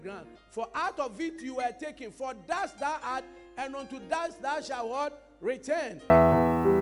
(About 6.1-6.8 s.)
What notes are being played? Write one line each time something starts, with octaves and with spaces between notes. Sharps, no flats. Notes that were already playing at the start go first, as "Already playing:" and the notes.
Already playing: E2 E5
E2
G3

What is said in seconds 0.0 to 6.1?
ground. For out of it you were taken, for dust thou art, and unto dust thou shalt what? Return.